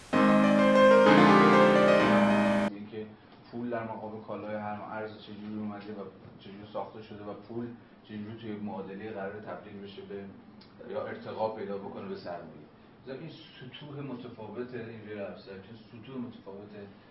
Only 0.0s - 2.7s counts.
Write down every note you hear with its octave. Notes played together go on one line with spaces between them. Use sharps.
G#2 D#3 G#3 C4 D#5
D#5
D5
C5
C5
A#4
F2 D3 G#3 D#4 G#4
F4
G4
A#4
C5
C5
D5
D#5
C2 A#2 G#3 D#4 D5
D#5
D5